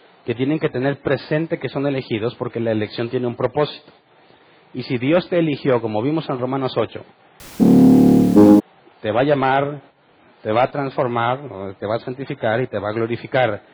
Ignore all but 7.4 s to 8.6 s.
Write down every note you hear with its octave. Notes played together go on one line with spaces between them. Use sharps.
D1
G#2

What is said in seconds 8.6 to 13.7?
te va a llamar, te va a transformar, te va a santificar y te va a glorificar.